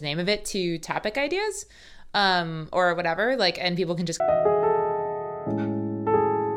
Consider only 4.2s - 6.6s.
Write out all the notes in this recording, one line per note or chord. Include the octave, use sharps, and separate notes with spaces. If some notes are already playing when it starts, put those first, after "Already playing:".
Already playing: E5 F#5
D#5
G#4
A4
A2 G#3 C#4
A4
G#4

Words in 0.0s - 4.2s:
the name of it to topic ideas, um, or whatever. Like, and people can just